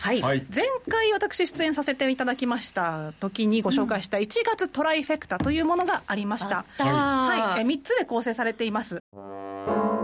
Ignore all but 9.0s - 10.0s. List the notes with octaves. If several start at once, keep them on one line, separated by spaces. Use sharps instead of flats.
G2
G#3 A3 C#4 F4 B4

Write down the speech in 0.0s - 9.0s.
はい。前 回、私、出演させていただきました時にご紹介した1月トライフェクタというものがありました。うん、はい、えー、3つで構成されています。